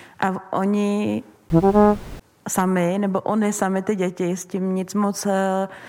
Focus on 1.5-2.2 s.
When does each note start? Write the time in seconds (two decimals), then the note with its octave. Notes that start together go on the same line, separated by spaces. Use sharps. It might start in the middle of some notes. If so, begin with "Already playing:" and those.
1.51 E3
1.62 G3
1.73 G#3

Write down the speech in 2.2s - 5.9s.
sami, nebo oni sami ty děti s tím nic moc eh,